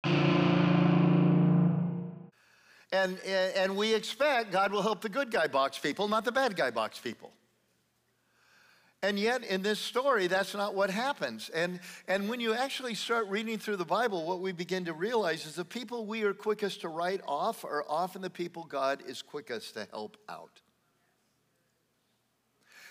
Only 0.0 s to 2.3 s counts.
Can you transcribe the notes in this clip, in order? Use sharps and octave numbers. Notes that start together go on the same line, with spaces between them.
D3 F3